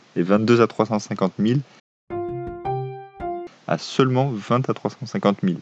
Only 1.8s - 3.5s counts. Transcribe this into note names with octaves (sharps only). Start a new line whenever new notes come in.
G#2 F4 F5
C3
G#2
C3 G4 G5
G3 F4 F5